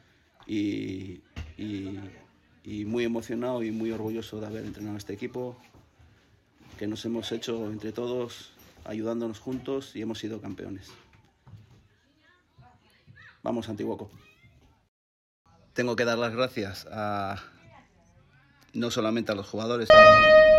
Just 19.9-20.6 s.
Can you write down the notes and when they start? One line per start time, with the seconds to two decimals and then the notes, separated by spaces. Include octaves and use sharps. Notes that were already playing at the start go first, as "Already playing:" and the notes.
Already playing: D#5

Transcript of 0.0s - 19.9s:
y, y muy emocionado y muy orgulloso de haber entrenado a este equipo que nos hemos hecho entre todos ayudándonos juntos y hemos sido campeones. Vamos, Antiguoco. Tengo que dar las gracias a no solamente a los jugadores,